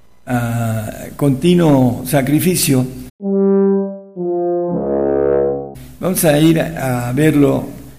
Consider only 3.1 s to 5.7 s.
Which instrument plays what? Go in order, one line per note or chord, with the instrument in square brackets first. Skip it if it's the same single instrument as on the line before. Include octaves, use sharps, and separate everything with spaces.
[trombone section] G3
F3
C#2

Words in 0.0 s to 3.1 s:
continuo sacrificio,